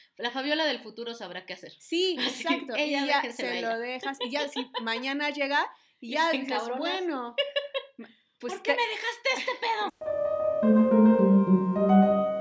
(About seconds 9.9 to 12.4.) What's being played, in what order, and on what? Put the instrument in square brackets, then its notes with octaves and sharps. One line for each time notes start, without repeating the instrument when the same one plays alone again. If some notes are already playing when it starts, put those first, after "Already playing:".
[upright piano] D#5
D5
D#5
D#5
D5
[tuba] A3 [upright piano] C5
[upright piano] C5
[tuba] A3 [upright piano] A#4
[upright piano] C5
[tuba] G3
F#3
[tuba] G3 [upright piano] D#5
[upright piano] F#5
D#5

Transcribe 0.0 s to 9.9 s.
La Fabiola del futuro sabrá qué hacer. Sí, exacto. Ella ya se lo dejas y ya si mañana llega y ya dices, bueno, pues ¿por qué me dejaste este pedo?